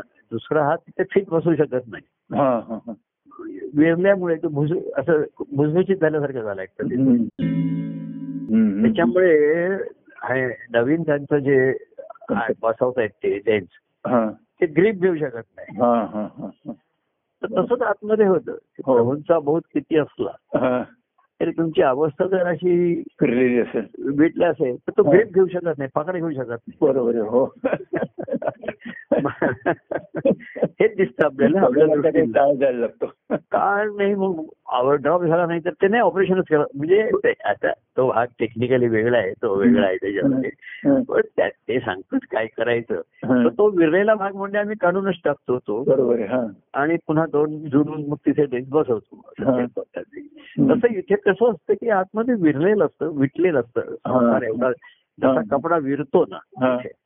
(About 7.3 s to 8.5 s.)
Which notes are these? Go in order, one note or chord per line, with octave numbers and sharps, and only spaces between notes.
E3 A3 C4 C#4